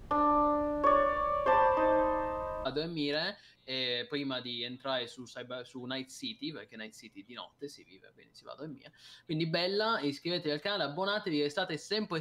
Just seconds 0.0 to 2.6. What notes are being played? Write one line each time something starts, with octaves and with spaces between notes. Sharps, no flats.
D4
C#5 D5
C5 D5 A5 B5
D#4